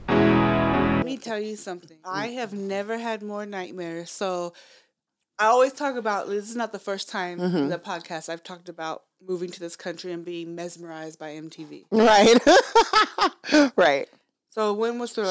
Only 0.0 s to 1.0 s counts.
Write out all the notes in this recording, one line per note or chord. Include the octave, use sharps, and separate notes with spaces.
E2 B2 G#3 C#4 E4
E2 B2 G#3 C#4 E4